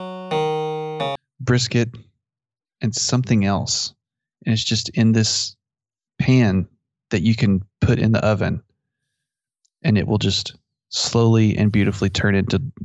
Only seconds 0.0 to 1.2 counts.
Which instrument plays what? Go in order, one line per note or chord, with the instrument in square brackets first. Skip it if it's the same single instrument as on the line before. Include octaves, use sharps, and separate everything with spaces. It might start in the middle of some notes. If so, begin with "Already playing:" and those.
Already playing: [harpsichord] F#3
D#3
C#3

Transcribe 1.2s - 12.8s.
brisket, and something else, and it's just in this pan that you can put in the oven, and it will just slowly and beautifully turn into